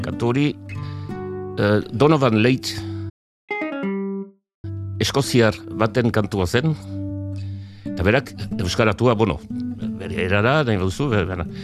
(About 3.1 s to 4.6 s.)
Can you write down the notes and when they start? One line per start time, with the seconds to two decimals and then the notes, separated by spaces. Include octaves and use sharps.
3.51 G#4
3.61 D#4
3.72 C#4
3.83 G3